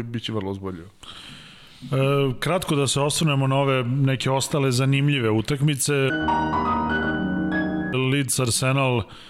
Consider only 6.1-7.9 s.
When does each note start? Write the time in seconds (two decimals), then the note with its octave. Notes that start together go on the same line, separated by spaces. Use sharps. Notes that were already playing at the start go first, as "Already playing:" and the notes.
Already playing: D#3 F#6
6.20 D#2
6.28 A#5
6.36 D#3
6.53 D#2 B5
6.65 D#6
6.69 D#2
6.86 D#2 F#6
7.02 D#3 F#6
7.19 F#2
7.36 D#3
7.52 D#3 G#6
7.68 D#3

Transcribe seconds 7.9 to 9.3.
Leeds Arsenal